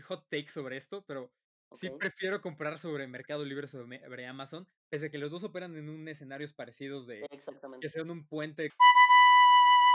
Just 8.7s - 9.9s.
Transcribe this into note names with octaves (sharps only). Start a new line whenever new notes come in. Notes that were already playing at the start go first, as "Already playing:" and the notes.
B5
B5
B5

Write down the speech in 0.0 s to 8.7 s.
hot take sobre esto, pero sí prefiero comprar sobre Mercado Libre sobre Amazon, pese a que los dos operan en un escenarios parecidos de que sean un puente